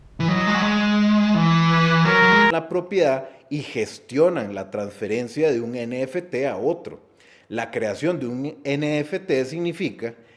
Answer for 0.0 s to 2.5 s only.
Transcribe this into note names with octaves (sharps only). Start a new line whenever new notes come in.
E3
F#3 D#5
G#3
F#3
G#3
E3
B4
F#3 A#4
F#3
G#3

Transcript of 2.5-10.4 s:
la propiedad y gestionan la transferencia de un NFT a otro. La creación de un NFT significa